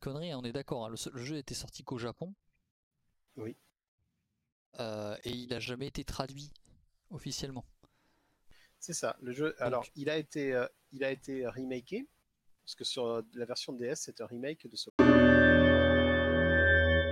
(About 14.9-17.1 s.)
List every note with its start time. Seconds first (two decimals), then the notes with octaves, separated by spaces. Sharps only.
14.99 E2 B2 D4 C#5 G6 A6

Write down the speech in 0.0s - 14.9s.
conneries, on est d'accord, hein, le, le jeu était sorti qu'au Japon. Oui. Euh, et il a jamais été traduit officiellement. C'est ça, le jeu. Alors, il a été, il a été remaké, parce que sur la version DS, c'est un remake de ce